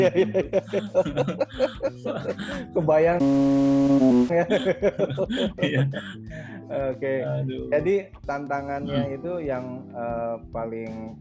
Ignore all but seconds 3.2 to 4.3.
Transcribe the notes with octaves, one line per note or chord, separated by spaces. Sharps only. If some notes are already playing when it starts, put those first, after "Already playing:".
Already playing: C#3
C#3
C3
B2